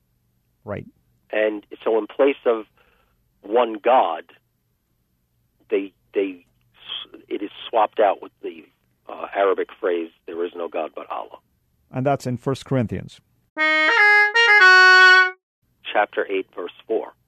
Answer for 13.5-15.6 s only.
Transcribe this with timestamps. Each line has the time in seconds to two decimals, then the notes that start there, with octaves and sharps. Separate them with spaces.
13.58 D#4
13.89 A#4
13.97 G#4
14.35 A#4
14.47 G#4
14.60 F#4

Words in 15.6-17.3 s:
chapter eight, verse four.